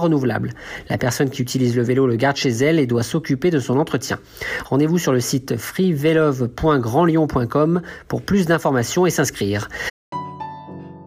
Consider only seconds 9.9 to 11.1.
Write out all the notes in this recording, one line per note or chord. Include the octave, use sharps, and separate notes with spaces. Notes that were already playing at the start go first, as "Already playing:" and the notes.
F#2 D3 B5
A5
F#2 C#3 E3